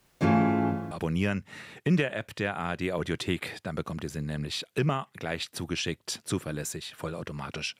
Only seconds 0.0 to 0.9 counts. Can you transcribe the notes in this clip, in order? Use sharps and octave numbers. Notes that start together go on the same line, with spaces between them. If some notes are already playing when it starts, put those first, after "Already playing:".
G#2 E3 A3 C#4 F4